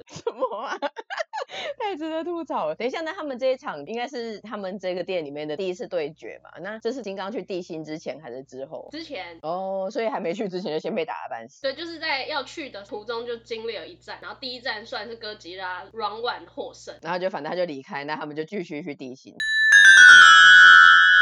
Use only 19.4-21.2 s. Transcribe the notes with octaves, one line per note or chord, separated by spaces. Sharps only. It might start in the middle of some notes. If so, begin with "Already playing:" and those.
Already playing: A6
G#6
G6
F#6
F6
E6